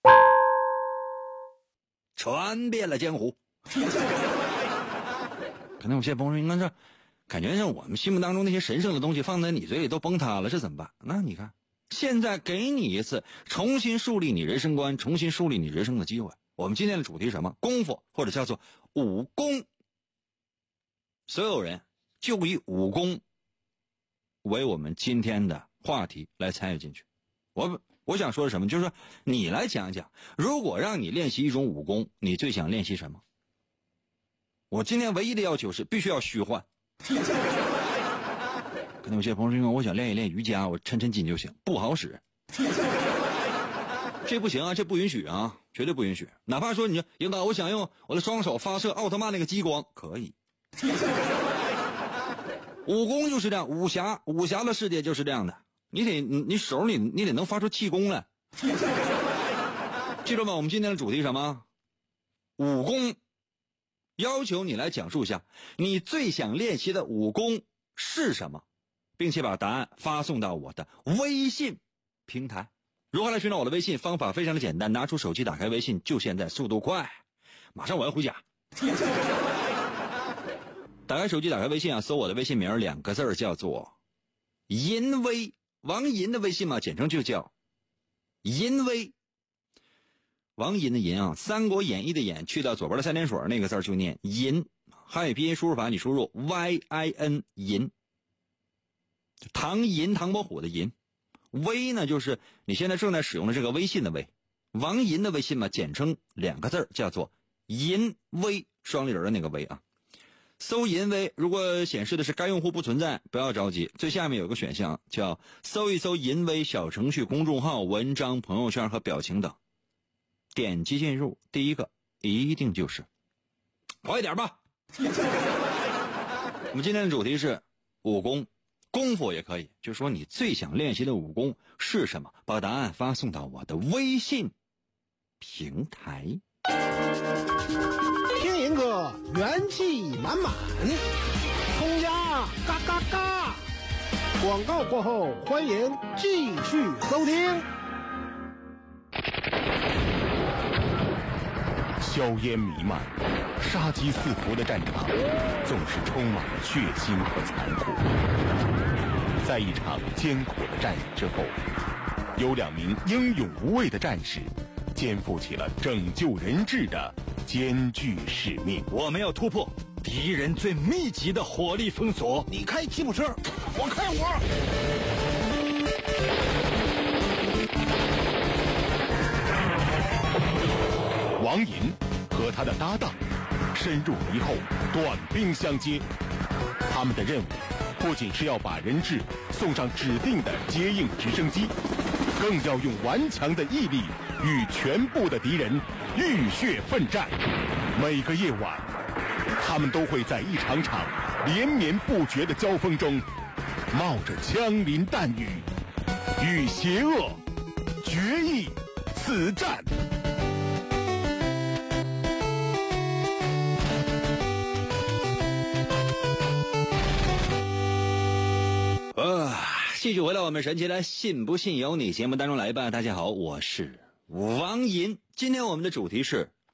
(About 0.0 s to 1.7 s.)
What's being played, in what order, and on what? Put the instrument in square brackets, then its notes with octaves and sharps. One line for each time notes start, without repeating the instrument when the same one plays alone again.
[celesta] C5 A5 A#5 C6 G6 G#6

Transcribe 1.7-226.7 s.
传遍了江湖。可能有些朋友说：“应该是感觉像我们心目当中那些神圣的东西放在你嘴里都崩塌了，这怎么办？”那你看，现在给你一次重新树立你人生观、重新树立你人生的机会。我们今天的主题什么？功夫，或者叫做武功。所有人就以武功为我们今天的话题来参与进去。我我想说的什么？就是说，你来讲讲，如果让你练习一种武功，你最想练习什么？我今天唯一的要求是必须要虚幻。有些朋友说，我想练一练瑜伽，我抻抻筋就行，不好使。这不行啊，这不允许啊，绝对不允许。哪怕说你英哥，我想用我的双手发射奥特曼那个激光，可以。武功就是这样，武侠武侠的世界就是这样的。你得你手你你得能发出气功来。记住吗？我们今天的主题什么？武功。要求你来讲述一下你最想练习的武功是什么，并且把答案发送到我的微信平台。如何来寻找我的微信？方法非常的简单，拿出手机打开微信，就现在，速度快，马上我要回家。打开手机，打开微信啊，搜我的微信名，两个字叫做“淫威”，王银的微信嘛，简称就叫“淫威”。王银的银啊，《三国演义》的演去掉左边的三点水那个字就念银。汉语拼音输入法你输入 y i n 银。唐寅唐伯虎的寅。微呢就是你现在正在使用的这个微信的微。王寅的微信嘛，简称两个字叫做银微，双立人的那个微啊。搜银微，如果显示的是该用户不存在，不要着急，最下面有个选项叫搜一搜银微小程序、公众号、文章、朋友圈和表情等，点击进入，第一个一定就是快点吧。我们今天的主题是武功，功夫也可以，就说你最想练习的武功是什么？把答案发送到我的微信平台。听银哥元气满满，冲呀嘎嘎嘎！广告过后，欢迎继续收听。硝烟弥漫、杀机四伏的战场，总是充满了血腥和残酷。在一场艰苦的战役之后，有两名英勇无畏的战士。肩负起了拯救人质的艰巨使命。我们要突破敌人最密集的火力封锁。你开吉普车，我开我。王银和他的搭档深入敌后，短兵相接。他们的任务不仅是要把人质送上指定的接应直升机，更要用顽强的毅力。与全部的敌人浴血奋战，每个夜晚，他们都会在一场场连绵不绝的交锋中，冒着枪林弹雨，与邪恶决一死战。继续回到我们神奇的“信不信由你”节目当中来吧。大家好，我是。王银，今天我们的主题是